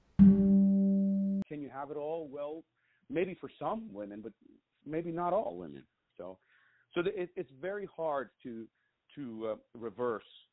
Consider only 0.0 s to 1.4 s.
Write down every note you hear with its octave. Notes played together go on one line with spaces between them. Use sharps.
G3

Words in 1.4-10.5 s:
Can you have it all? Well, maybe for some women, but maybe not all women. So, so it, it's very hard to to uh, reverse